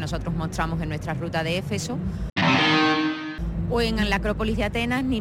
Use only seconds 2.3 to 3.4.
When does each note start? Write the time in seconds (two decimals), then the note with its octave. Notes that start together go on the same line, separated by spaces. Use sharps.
2.37 G2
2.42 E2
2.48 C3
2.53 G2
2.58 D#3